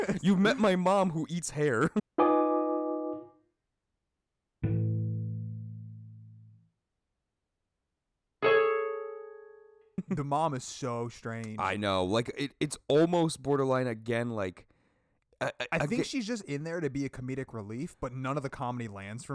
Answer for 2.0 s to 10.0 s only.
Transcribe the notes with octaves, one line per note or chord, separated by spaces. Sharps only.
D#4 F4 B4 D#5 G#5 D6
A2 E3
G#4 A4 C#5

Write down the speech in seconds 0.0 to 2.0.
You've met my mom who eats hair.